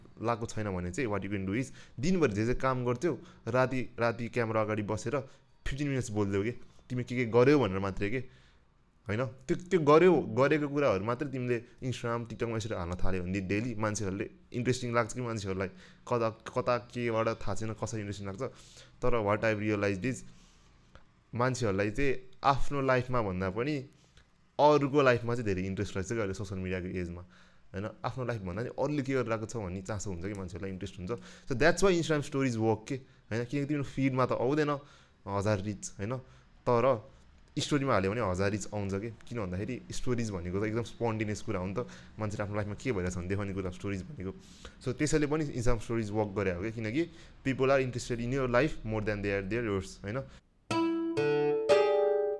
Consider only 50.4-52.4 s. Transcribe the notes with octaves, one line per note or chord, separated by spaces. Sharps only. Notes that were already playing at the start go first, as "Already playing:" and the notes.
E4
D3
G4 G#4 D5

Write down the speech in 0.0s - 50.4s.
लागेको छैन भने चाहिँ what you can do is दिनभरि जे जे काम गर्थ्यौ राति राति क्यामेरा अगाडि बसेर फिफ्टिन मिनट्स बोलिदेऊ कि? तिमी के के गऱ्यौ भनेर मात्रै के? होइन? त्यो त्यो गऱ्यौ गरेको कुराहरू मात्रै तिमीले इन्स्टाग्राम टिकटकमा यसरी हाल्न थाल्यो भने डेली मान्छेहरूले इन्ट्रेस्टिङ लाग्छ कि मान्छेहरूलाई? कता कता केबाट थाहा छैन कसरी इन्ट्रेस्टिङ लाग्छ? तर वाट आई रियलाइज इज मान्छेहरूलाई चाहिँ आफ्नो लाइफमा भन्दा पनि अरूको लाइफमा चाहिँ धेरै इन्ट्रेस्ट रहेछ कि अहिले सोसियल मिडियाको एजमा। होइन? आफ्नो लाइफ भन्दा पनि अरूले के गरिरहेको छ भन्ने चासो हुन्छ कि मान्छेहरूलाई इन्ट्रेस्ट हुन्छ। So that's why Instagram stories work के? होइन? किनकि तिम्रो फिडमा त आउँदैन हजार रिच होइन? तर स्टोरीमा हाल्यो भने हजार रिच आउँछ कि? किन भन्दाखेरि स्टोरिज भनेको त एकदम स्पन्डिनियस कुरा हो नि त। मान्छेले आफ्नो लाइफमा के भइरहेछ भने देखाउने कुरा स्टोरिज भनेको। सो त्यसैले पनि इन्स्टाग्राम स्टोरिज वर्क गरे हो कि किनकि people are interested in your life more than they are their yours होइन?